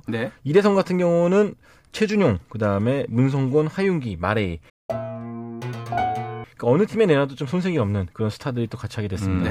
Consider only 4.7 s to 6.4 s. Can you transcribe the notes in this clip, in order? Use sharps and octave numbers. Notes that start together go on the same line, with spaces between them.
A#2 E5
B2
A#2
A#2
F5
A2 F#5
A#2